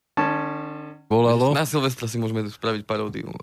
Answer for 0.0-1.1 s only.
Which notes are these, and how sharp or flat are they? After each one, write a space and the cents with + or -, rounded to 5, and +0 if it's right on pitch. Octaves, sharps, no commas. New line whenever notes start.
D3 +45 C#4 +0 A5 +0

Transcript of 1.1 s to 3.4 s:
volalo. Na Silvestra si môžeme spraviť paródiu.